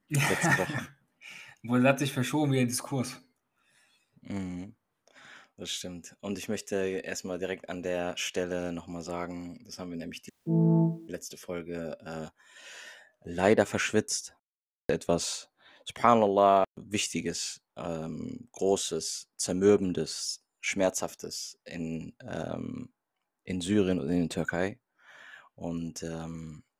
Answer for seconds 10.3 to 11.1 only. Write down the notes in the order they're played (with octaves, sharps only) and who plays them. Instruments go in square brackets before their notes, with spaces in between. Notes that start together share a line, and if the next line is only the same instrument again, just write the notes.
[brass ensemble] E3 A3